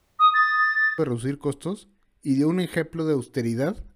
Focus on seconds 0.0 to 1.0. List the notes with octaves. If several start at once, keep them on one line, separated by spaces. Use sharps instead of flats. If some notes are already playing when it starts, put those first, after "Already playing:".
D#6
A6